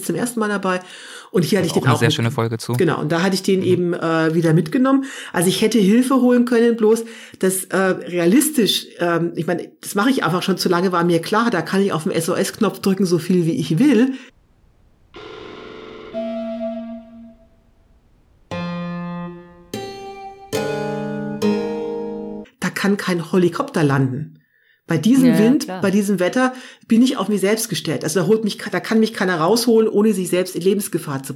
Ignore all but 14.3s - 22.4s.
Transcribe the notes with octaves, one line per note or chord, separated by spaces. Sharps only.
F4 G#4 A4
A#3 E5
F3
G4
D3 G#3 G#4
D#2 G#3 A#4